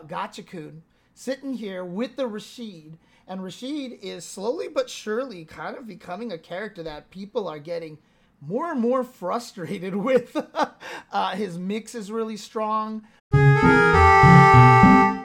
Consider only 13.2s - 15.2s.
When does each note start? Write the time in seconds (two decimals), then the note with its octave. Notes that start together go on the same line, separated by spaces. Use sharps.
13.33 C#3 G#4
13.55 A4
13.62 E3 G3 C4 G#4 A#4
13.93 E2 G4 A4
14.23 C#3 F3
14.54 B2
14.83 G3 C4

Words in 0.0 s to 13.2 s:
Gachikun sitting here with the Rashid, and Rashid is slowly but surely kind of becoming a character that people are getting more and more frustrated with. uh, his mix is really strong.